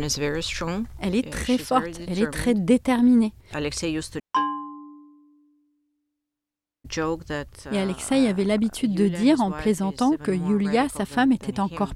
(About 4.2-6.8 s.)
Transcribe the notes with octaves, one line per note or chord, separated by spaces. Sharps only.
D4 C6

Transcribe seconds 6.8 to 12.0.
Et Alexei avait uh, l'habitude de dire en plaisantant que Yulia, sa femme, était encore